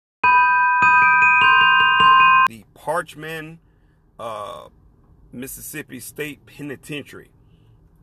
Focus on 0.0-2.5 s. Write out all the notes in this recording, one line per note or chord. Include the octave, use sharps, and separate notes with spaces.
B5 D#6 G6 D#7
B5 D#6 G6 D#7
D7
D#7
C6 G6 F7
F7
F7
C6 G6 F7
D#7